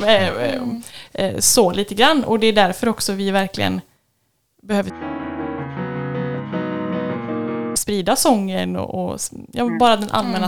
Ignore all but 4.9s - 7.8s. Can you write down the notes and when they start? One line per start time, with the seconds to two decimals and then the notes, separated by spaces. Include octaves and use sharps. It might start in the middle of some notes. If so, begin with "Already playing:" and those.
Already playing: E2
5.01 D#3 A#3 C#4 E4
5.20 E2
5.39 D#3 A#3 C#4 E4
5.58 C#3
5.77 F#3 B3
5.95 C#3
6.15 F#3 B3
6.34 G#2
6.52 F#3 B3 D#4
6.71 G#2
6.90 F#3 B3 D#4
7.09 A#2
7.28 A#3 D#4
7.48 A#2